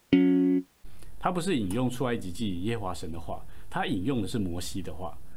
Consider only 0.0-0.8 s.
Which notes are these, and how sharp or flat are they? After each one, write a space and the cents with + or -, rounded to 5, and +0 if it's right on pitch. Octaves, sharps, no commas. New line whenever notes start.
F#3 -40 C#4 +0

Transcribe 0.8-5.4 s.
他不是引用出埃及记耶华神的话，他引用的是摩西的话。